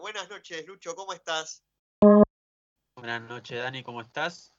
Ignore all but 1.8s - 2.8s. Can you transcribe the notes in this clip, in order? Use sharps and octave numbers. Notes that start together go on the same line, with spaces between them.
G#3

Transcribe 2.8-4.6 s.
Buenas noches, Dani, ¿cómo estás?